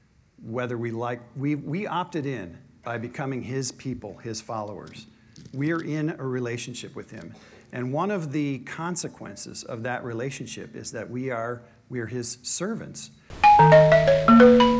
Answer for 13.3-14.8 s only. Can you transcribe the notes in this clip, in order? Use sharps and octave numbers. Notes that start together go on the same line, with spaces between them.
G#5
D#3
D#5
E5
C#5
A#3
B4
B5